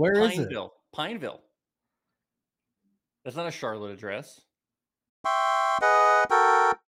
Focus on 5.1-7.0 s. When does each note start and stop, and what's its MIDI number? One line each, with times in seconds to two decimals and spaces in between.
5.25 5.78 76
5.25 5.78 79
5.25 5.78 84
5.25 5.78 85
5.81 6.24 68
5.81 6.24 71
5.81 6.24 75
5.81 6.24 78
6.30 6.72 66
6.30 6.72 69
6.30 6.72 70
6.30 6.72 79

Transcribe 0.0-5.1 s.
Where is it? Pineville. Pineville. That's not a Charlotte address.